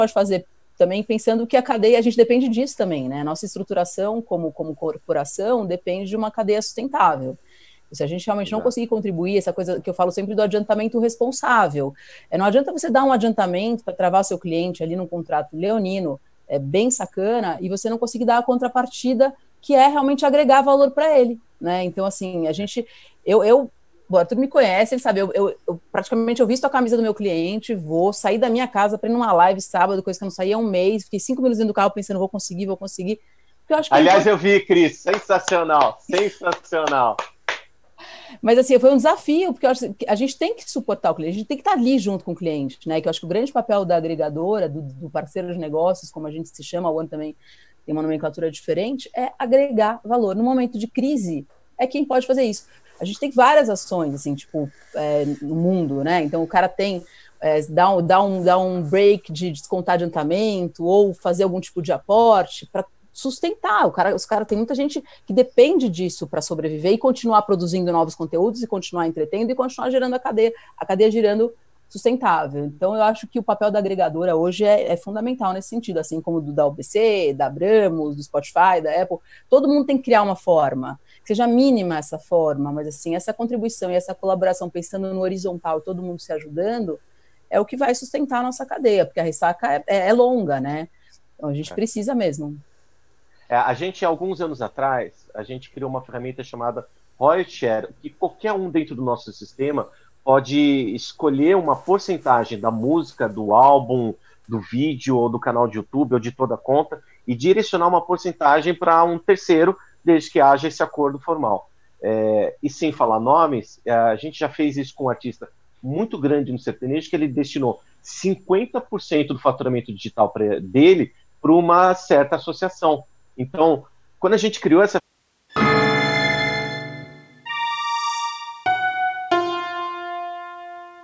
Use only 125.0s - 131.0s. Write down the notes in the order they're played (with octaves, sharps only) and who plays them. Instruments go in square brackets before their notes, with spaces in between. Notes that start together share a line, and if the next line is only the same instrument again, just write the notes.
[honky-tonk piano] C#2 D#6 [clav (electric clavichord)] B2 D3 [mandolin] A3 E5 [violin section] A6 C7
[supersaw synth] A#5 D6
[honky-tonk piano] F#5
F4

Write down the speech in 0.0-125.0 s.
pode fazer também pensando que a cadeia, a gente depende disso também, né? Nossa estruturação como, como corporação depende de uma cadeia sustentável. Se a gente realmente não conseguir contribuir, essa coisa que eu falo sempre do adiantamento responsável. É, não adianta você dar um adiantamento para travar seu cliente ali num contrato leonino, é bem sacana, e você não conseguir dar a contrapartida que é realmente agregar valor para ele. Né? Então, assim, a gente. Eu, eu o Arthur me conhece, ele sabe, eu, eu, eu, praticamente eu visto a camisa do meu cliente, vou sair da minha casa para ir numa live sábado, coisa que eu não saía há um mês, fiquei cinco minutos dentro do carro pensando, vou conseguir, vou conseguir. Eu Aliás, eu vi, Cris, sensacional, sensacional. Mas assim, foi um desafio, porque a gente tem que suportar o cliente, a gente tem que estar ali junto com o cliente, né? Que eu acho que o grande papel da agregadora, do, do parceiro de negócios, como a gente se chama, o One também tem uma nomenclatura diferente, é agregar valor. No momento de crise, é quem pode fazer isso. A gente tem várias ações, assim, tipo, é, no mundo, né? Então o cara tem. É, dá, um, dá, um, dá um break de descontar adiantamento ou fazer algum tipo de aporte para sustentar. O cara, os caras tem muita gente que depende disso para sobreviver e continuar produzindo novos conteúdos e continuar entretendo e continuar gerando a cadeia, a cadeia girando sustentável. Então, eu acho que o papel da agregadora hoje é, é, fundamental nesse sentido, assim como do da UBC, da Abramos, do Spotify, da Apple. Todo mundo tem que criar uma forma, que seja mínima essa forma, mas assim, essa contribuição e essa colaboração, pensando no horizontal, todo mundo se ajudando, é o que vai sustentar a nossa cadeia, porque a ressaca é, é, é longa, né? Então, a gente é. precisa mesmo. É, a gente, alguns anos atrás, a gente criou uma ferramenta chamada Royalty Share, que qualquer um dentro do nosso sistema pode escolher uma porcentagem da música, do álbum, do vídeo, ou do canal de YouTube, ou de toda a conta, e direcionar uma porcentagem para um terceiro, desde que haja esse acordo formal. É, e sem falar nomes, é, a gente já fez isso com um artista muito grande no sertanejo, que ele destinou 50% do faturamento digital pra, dele para uma certa associação. Então, quando a gente criou essa